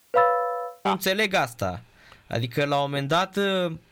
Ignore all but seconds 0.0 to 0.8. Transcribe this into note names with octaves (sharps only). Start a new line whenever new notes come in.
B4 C#5 F5 B5 E6 A6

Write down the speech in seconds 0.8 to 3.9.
nu înțeleg asta. Adică la un moment dat uh,